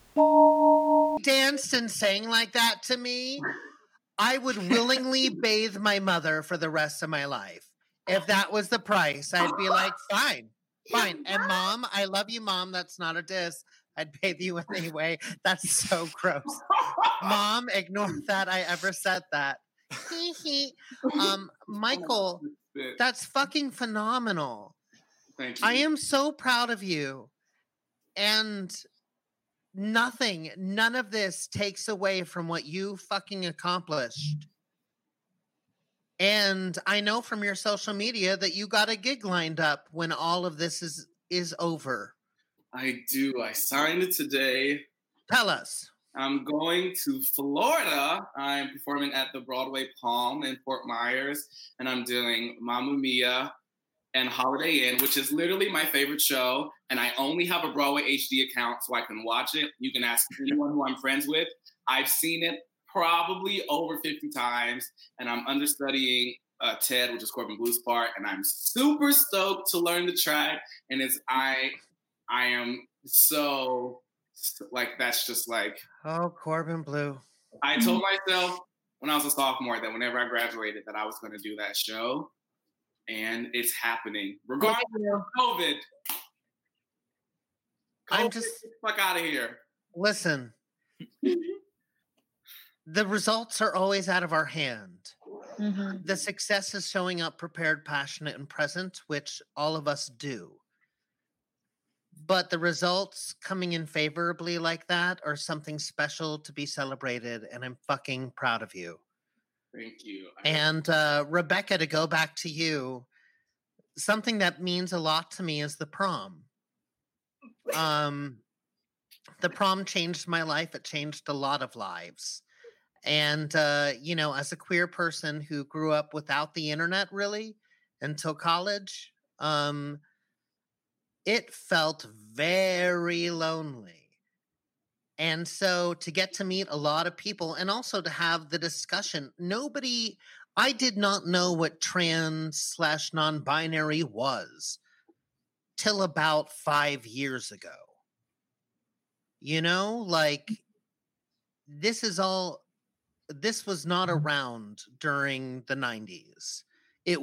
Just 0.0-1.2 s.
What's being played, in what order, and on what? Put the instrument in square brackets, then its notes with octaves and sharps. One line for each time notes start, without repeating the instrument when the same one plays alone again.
[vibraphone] D4 D#5 A5 A#5